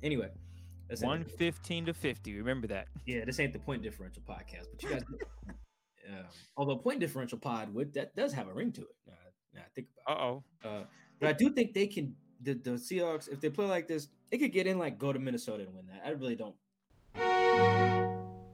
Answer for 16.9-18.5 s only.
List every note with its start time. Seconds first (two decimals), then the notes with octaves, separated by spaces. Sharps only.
17.17 F#4 A#4
17.55 G#2 F#3 B3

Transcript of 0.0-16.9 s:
Anyway, that's one fifteen to fifty. Remember that. Yeah, this ain't the point differential podcast, but you guys. um, although point differential pod would that does have a ring to it. Uh, now I think about. Uh-oh. Uh But I do think they can. The the Seahawks, if they play like this, they could get in like go to Minnesota and win that. I really don't.